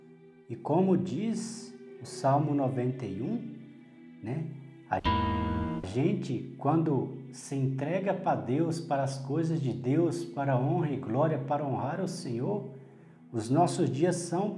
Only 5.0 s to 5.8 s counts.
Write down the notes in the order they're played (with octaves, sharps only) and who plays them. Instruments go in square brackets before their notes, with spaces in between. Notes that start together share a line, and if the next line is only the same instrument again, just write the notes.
[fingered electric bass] E2 G#2 [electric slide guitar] E3 A#3 D#4 [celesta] B5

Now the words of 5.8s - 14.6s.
gente, quando se entrega para Deus, para as coisas de Deus, para a honra e glória, para honrar o Senhor, os nossos dias são